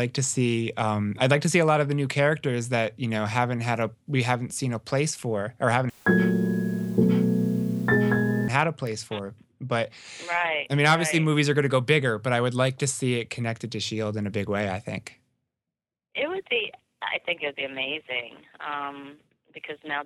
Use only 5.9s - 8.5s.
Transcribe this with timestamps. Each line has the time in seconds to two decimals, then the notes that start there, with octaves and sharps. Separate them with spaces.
6.06 A#2 F#3 A3 G#6
6.97 B2 F#3 A3
7.88 B2 G#3 A6
8.12 G#6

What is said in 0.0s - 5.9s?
like to see um I'd like to see a lot of the new characters that, you know, haven't had a we haven't seen a place for or haven't